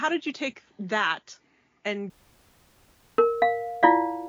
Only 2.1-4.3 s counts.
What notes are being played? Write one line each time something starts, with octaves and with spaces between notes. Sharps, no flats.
A#4
F5
E4 F4 D5 F5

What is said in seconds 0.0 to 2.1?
how did you take that and